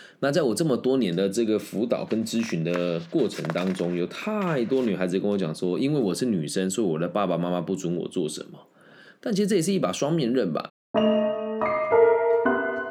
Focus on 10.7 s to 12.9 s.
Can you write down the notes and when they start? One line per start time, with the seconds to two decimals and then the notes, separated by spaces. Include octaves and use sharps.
10.94 A3 D#5 F7
11.61 D#5 D6 C7
11.91 A4 A#4 E5
12.45 B3 G4 E5 C6 F#6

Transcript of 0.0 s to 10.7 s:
那在我这么多年的这个辅导跟咨询的过程当中，有太多女孩子跟我讲说，因为我是女生，所以我的爸爸妈妈不准我做什么。但其实这也是一把双面刃吧？